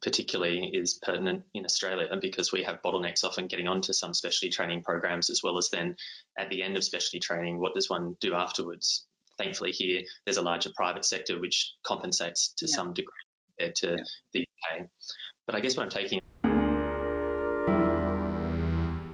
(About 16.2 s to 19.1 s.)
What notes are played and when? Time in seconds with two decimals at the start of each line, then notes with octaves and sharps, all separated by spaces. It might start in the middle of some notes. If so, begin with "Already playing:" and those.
16.44 D2 D4 F4 G#4 A#4
17.67 E2 G3 E4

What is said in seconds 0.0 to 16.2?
particularly, is pertinent in Australia because we have bottlenecks often getting onto some specialty training programs, as well as then at the end of specialty training, what does one do afterwards? Thankfully, here there's a larger private sector which compensates to yeah. some degree compared to yeah. the UK. But I guess what I'm taking